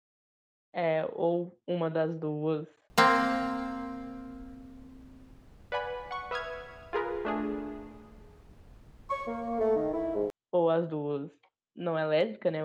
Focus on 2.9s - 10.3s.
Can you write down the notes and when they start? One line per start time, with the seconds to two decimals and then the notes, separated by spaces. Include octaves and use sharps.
2.98 A#3 C4
5.72 B4 D5 F#5 G#5 B5
6.11 F#5 C#6
6.31 B4 E5 D#6 F6 G#6
6.93 F4 G#4 A#4 B4
7.25 A3 D4 G#4
9.10 C#6
9.27 A#3
9.60 A3
9.76 D#3
9.94 E4
10.15 G#2